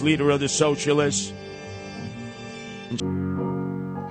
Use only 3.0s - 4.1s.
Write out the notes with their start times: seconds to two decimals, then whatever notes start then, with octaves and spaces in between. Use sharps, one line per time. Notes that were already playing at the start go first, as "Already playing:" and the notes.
Already playing: F#2 C#3 F#3 A#3
3.36 F#2 C#3 F#3 A#3
3.95 A#3 G#5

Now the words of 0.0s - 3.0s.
leader of the socialists, and